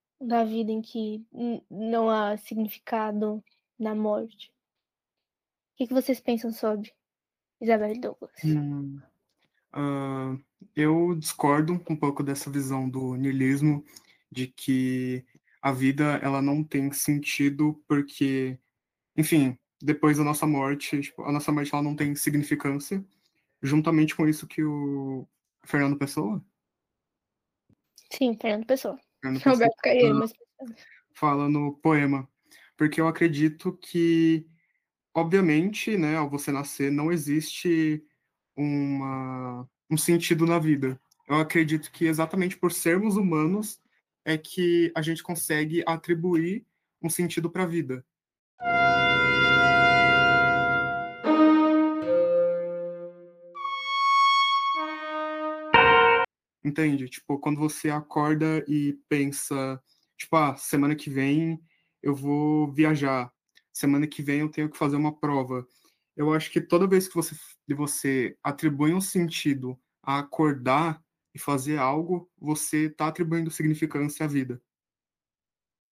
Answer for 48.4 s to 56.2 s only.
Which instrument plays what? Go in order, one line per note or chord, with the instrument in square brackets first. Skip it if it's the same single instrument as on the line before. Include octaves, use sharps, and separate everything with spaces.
[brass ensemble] F#1 C2 B4 F5
[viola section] D#4
[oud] F3
[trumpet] C#6
D#4
[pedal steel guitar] A#4 C5 F#5 [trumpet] B5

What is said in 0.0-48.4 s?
da vida em que não há significado na morte. O que, que vocês pensam sobre Isabel Douglas? Hum, uh, eu discordo um pouco dessa visão do niilismo, de que a vida ela não tem sentido porque, enfim, depois da nossa morte, tipo, a nossa morte ela não tem significância, juntamente com isso que o Fernando Pessoa? Sim, Fernando Pessoa. Fernando Pessoa Roberto Caeiro, mas... Fala no poema. Porque eu acredito que, obviamente, né, ao você nascer, não existe uma, um sentido na vida. Eu acredito que exatamente por sermos humanos, é que a gente consegue atribuir um sentido para a vida.